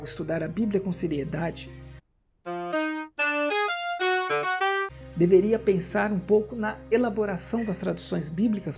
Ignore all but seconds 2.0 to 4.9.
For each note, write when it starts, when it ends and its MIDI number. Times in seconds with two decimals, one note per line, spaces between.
2.46 2.72 53
2.73 3.02 63
3.19 3.49 62
3.51 3.67 68
3.69 3.94 77
4.00 4.27 66
4.30 4.40 50
4.43 4.54 66
4.61 4.84 67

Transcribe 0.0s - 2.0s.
estudar a Bíblia com seriedade,